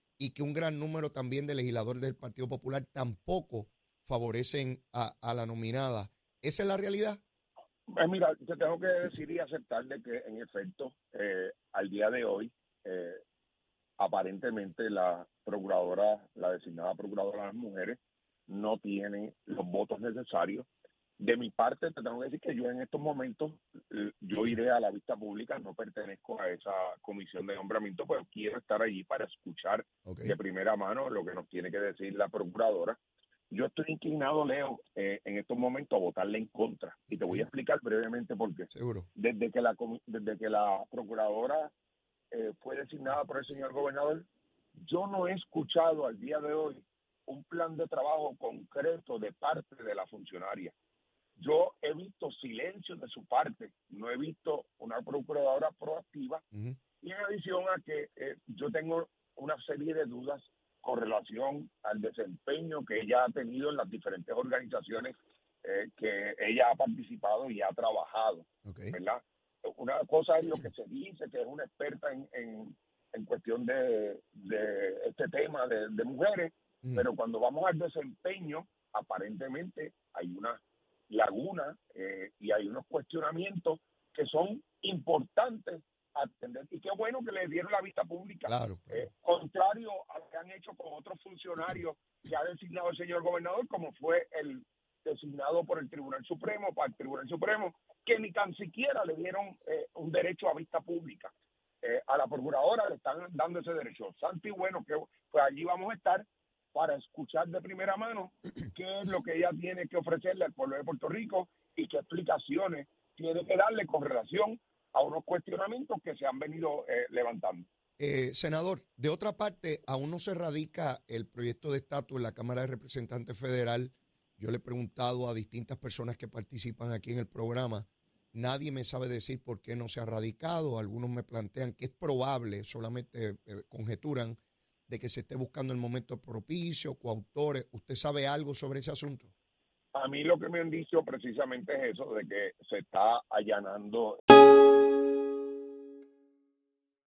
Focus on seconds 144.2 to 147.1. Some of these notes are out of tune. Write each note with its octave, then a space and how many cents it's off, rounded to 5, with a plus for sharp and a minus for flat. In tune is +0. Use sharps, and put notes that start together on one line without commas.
C#4 +20 G#4 +0